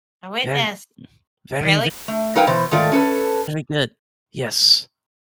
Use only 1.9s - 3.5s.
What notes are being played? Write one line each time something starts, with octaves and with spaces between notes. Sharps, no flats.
A3
F#3 D#4 A#4 B4 F5 G5
B2 E3 C5
G#2 D#3 A3 F4 D5
C#4 A4 B4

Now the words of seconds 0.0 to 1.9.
A witness. very Really?